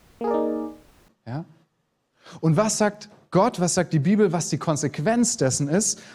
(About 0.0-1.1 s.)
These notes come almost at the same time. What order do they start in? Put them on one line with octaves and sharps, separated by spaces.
A#3 G#4 A#4 D5 D#4